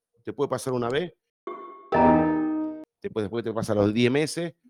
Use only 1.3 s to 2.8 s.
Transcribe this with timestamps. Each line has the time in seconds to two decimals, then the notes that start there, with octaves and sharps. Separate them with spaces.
1.47 G4
1.92 E2 G4 A#4 D#5 A#5
2.05 D#4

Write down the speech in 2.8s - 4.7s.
después, después te pasa los 10 meses,